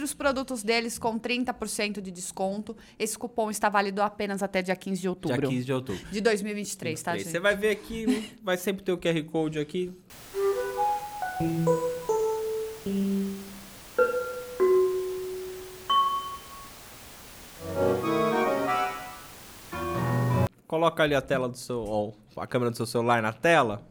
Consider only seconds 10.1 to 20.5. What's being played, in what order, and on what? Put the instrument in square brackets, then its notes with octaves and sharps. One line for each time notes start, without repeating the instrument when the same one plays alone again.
[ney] G4
B4
G#5
[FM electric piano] F#5
E3
B4
A4
G3
[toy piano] B4
F#4
C#6
[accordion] F#2 E3
G2 B2 A#3 C#4
D#3 A3 E4 C#6 D#6
G#3 A#3 D#4 F#4 G5 C#6
C3 C#4 D#5
F#5 G#5 B5 D6 E6 F6
[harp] E2 B3 F4 C#6 A6
F1 B2 G#3 A#5
B3
F#2 A2 F#4 D5 B5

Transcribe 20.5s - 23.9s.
Coloca ali a tela do seu. Ó, a câmera do seu celular na tela.